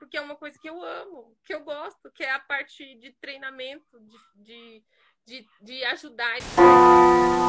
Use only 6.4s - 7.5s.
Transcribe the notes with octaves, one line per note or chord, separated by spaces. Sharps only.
F3 B3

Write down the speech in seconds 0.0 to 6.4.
Porque é uma coisa que eu amo, que eu gosto, que é a parte de treinamento, de, de, de, de ajudar.